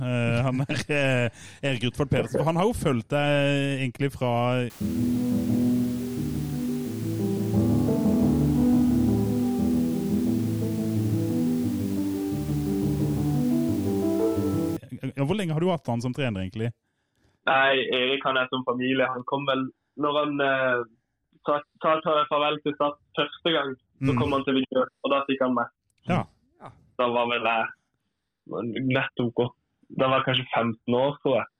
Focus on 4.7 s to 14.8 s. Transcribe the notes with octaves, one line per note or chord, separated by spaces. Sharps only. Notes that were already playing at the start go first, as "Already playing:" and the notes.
E2
B2
B3
E2
B2
G3
B3
G4
D2
D3
B3
G4
A2
E3
G3
A2
E2
D3
A3
E2
D2
D3
B3
D2
A2
G3
B3
G4
E2
E3
G3
E2
A2
E3
A3
A2
G2
E3
B3
G4
G2
G3
D4
G4
D2
D3
G3
D2
D2
D3
B3
E4
G2
G3
E4
A4
G2
E3